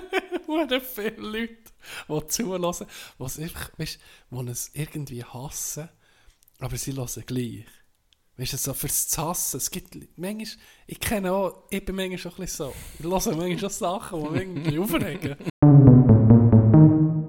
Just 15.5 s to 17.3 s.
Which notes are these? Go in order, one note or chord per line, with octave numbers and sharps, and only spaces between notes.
D3
C#3
C3
B2
A2
A#2
A2
D#3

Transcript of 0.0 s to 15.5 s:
Viele Leute, die zulassen, die es einfach, weißt, die es irgendwie hassen, aber sie hören gleich. Weißt du, so fürs zu hassen. Es gibt manchmal, ich kenne auch, ich bin manchmal schon ein bisschen so. Ich höre manchmal schon Sachen, die mich irgendwie aufregen.